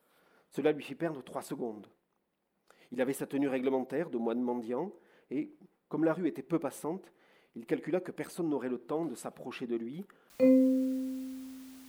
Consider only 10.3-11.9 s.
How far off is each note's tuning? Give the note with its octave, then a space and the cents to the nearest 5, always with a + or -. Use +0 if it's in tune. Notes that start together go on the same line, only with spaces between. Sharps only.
C4 +0 C5 -20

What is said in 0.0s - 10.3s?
Cela lui fit perdre trois secondes. Il avait sa tenue réglementaire de moine mendiant, et, comme la rue était peu passante, il calcula que personne n'aurait le temps de s'approcher de lui,